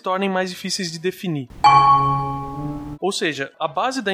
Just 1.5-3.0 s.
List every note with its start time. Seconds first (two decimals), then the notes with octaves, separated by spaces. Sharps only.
1.64 C#3 G#5 C#6
2.53 D3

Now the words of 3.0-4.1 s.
Ou seja, a base da